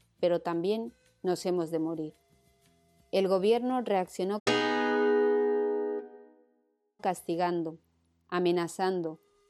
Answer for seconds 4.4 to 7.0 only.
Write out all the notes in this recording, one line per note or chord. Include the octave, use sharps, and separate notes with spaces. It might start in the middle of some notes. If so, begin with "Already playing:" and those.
B3 D#4 G#4